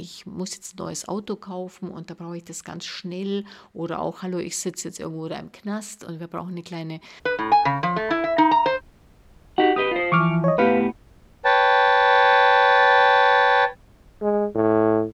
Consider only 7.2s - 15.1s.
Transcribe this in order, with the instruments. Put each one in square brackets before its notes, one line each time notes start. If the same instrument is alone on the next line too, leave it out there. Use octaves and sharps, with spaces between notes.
[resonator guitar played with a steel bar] B4
A2
G#5
C#3
F3
A3
E4
E5
D#4
A#5
C5
[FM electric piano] D#4 F#4 [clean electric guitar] G4 F#5
[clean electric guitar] G4 B4 D#5 [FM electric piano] D#6
[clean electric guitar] F4 C5
[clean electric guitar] E3 F3 [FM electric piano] C#6 D6 F6
[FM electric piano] C#5 D#5
[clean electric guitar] A2 B3 G4 [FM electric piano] B4 F5
[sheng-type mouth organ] B4 C#5 G5 A5
[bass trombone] G#3
A2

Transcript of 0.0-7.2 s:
Ich muss jetzt ein neues Auto kaufen und da brauche ich das ganz schnell. Oder auch, hallo, ich sitze jetzt irgendwo da im Knast und wir brauchen eine kleine